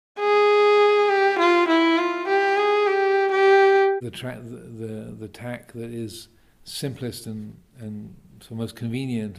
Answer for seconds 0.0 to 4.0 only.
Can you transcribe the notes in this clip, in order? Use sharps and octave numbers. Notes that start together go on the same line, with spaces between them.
G#4
G4
F4
E4
F4
G4
G#4
G4
G4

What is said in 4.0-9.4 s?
the, tra- the the the tack that is simplest and and so most convenient